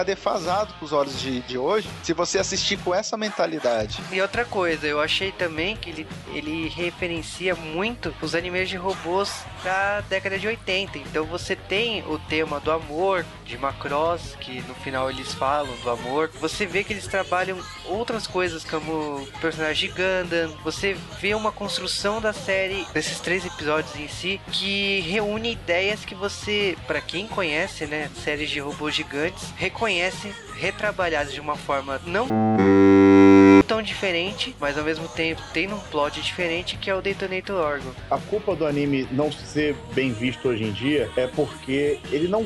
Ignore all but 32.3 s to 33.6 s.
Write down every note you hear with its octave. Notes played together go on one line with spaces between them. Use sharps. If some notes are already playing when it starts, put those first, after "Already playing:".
Already playing: A2
G2